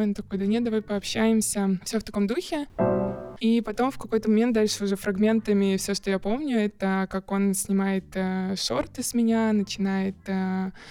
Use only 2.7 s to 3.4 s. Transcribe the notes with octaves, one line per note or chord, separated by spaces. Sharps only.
C2 B2 G3 C5 E5